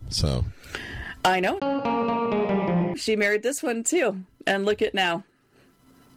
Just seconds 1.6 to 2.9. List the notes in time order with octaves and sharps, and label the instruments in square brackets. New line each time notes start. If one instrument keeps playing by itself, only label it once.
[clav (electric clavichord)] C#4
A#3
A#3
G#3
G3
F3